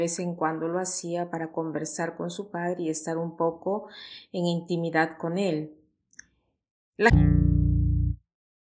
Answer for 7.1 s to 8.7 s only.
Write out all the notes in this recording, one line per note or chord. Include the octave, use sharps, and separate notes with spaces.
A#1 F2 D3 F3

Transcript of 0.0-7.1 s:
vez en cuando lo hacía para conversar con su padre y estar un poco en intimidad con él. La